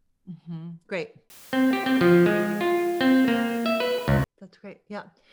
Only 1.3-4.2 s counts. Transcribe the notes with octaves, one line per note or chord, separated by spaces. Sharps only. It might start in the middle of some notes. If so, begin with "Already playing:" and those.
C4
G4
C4
F3
G#3
F4
C4
A#3
E5
B4
C#2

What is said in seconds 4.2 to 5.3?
That's great. Yeah.